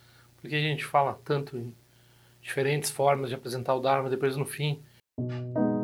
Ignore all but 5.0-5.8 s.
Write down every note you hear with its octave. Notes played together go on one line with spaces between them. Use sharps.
B2
G#3 B3 D#4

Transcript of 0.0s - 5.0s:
Por que a gente fala tanto em diferentes formas de apresentar o Dharma, depois no fim